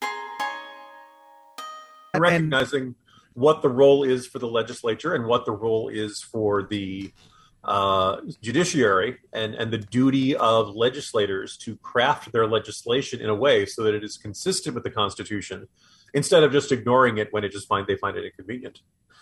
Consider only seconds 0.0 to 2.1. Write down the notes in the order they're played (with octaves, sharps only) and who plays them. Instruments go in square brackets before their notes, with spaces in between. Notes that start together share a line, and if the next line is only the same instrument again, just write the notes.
[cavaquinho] G#4 A#5 C6
D#4 C#5 G#5 C6
D#5